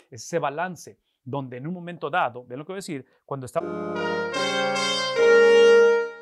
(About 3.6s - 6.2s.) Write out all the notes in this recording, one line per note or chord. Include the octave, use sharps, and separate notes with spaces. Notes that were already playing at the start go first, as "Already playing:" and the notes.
Already playing: G2 F3 G#3
A#4
C#3 G3 C#4 C5
C5
A#2 G#3 C#4 A#4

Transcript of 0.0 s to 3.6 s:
ese balance donde en un momento dado, ven lo que voy a decir, cuando está